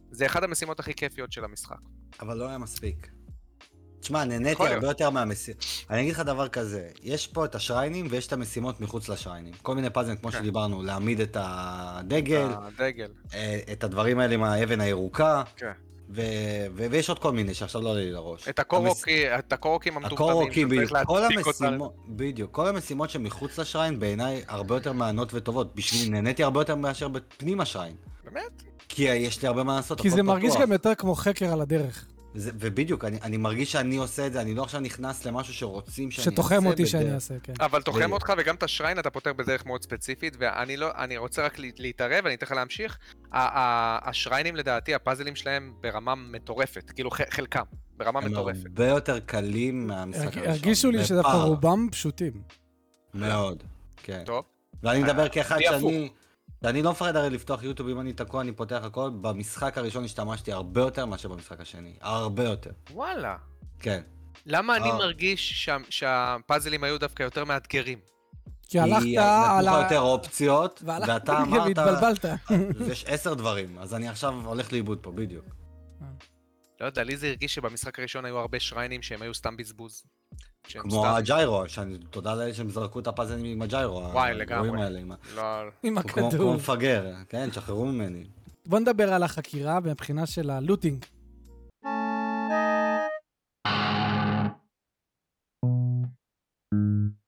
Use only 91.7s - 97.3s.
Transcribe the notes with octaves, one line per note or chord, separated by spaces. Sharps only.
A3 C#4 A5
D#4 D#5 G#5
D2 G#2
B2
G#2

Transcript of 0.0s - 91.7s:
זה אחד המשימות הכי כיפיות של המשחק. אבל לא היה מספיק. תשמע, נהניתי הרבה. יותר מהמשימות. אני אגיד לך דבר כזה, יש פה את השריינים ויש את המשימות מחוץ לשריינים. כל מיני פאזלים, כמו כן. שדיברנו, להעמיד את הדגל, הדגל. אה, את הדברים האלה עם האבן הירוקה, כן. ו- ו- ויש עוד כל מיני שעכשיו לא עולה לי לראש. את הקורוקי, את הקורוקים המטומטמים. בדיוק, כל. המשימות, בדיוק, כל המשימות שמחוץ לשריין בעיניי הרבה יותר מהנות וטובות. בשבילי נהניתי הרבה יותר מאשר בפנים השריין. באמת? כי יש לי הרבה מה לעשות, כי זה מרגיש פתוח. גם יותר כמו חקר על הדרך. זה, ובדיוק, אני, אני מרגיש שאני עושה את זה, אני לא עכשיו נכנס למשהו שרוצים שאני אעשה. שתוחם אותי בדרך. שאני אעשה, כן. אבל תוחם בדיוק. אותך וגם את השריין אתה פותר בדרך מאוד ספציפית, ואני לא, אני רוצה רק לה- להתערב, אני אתן לך להמשיך. ה- ה- השריינים לדעתי, הפאזלים שלהם ברמה מטורפת, כאילו ח- חלקם, ברמה הם מטורפת. הרבה יותר קלים מהמשחק הראשון. הרגישו לי שדווקא. רובם פשוטים. מאוד, כן. טוב, ואני מדבר כאחד הפוך. שאני... ואני לא מפחד הרי לפתוח יוטיוב, אם אני תקוע אני פותח הכל. במשחק הראשון השתמשתי הרבה יותר מאשר במשחק השני. הרבה יותר. וואלה. כן. למה אני אה. מרגיש שה- שהפאזלים היו דווקא יותר מאתגרים? כי הלכת כי על נתנו לך ה... יותר אופציות, והלכת ואתה אמרת... והתבלבלת. יש עשר דברים, אז אני עכשיו הולך לאיבוד פה, בדיוק. לא יודע, לי זה הרגיש שבמשחק הראשון היו הרבה שריינים שהם היו סתם בזבוז. כמו סתם- ה gyro, שאני, תודה לאלה שהם זרקו את הפאזלים עם ה gyro. וואי, לגמרי. האלה, עם לא, עם הוא כמו כמו הכדור. מפגר, כן, שחררו ממני. בוא נדבר על החקירה מבחינה של ה looting.